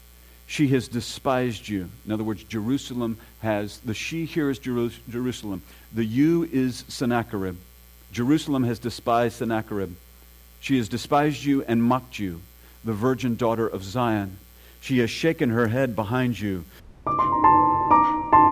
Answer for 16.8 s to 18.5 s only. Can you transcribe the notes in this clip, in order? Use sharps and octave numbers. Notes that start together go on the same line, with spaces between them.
D6
C6
A#5
A5 C6
A#5 D6
A5 C6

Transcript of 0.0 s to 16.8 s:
She has despised you. In other words, Jerusalem has, the she here is Jerusalem. The you is Sennacherib. Jerusalem has despised Sennacherib. She has despised you and mocked you, the virgin daughter of Zion. She has shaken her head behind you,